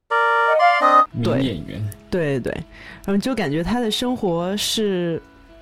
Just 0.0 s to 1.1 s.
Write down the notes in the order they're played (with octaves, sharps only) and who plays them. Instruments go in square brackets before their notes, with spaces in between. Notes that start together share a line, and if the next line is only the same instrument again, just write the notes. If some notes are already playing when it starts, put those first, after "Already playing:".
[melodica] A#4 D5
[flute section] D#5 F#5
[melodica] D5 C6 [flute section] F5
[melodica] C4 D4 D#5 [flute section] D#6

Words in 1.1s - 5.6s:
对演员。对对，然后就感觉他的生活是